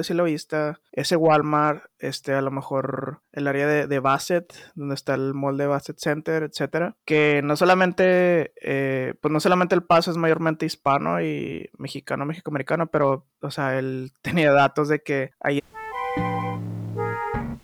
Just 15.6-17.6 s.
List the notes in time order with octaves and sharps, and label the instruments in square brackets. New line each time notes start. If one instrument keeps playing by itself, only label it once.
[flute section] A4
B4 G5 C6
[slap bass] A2 F3 D4
[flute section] G#4 A#4
[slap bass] E1 C#2 A#3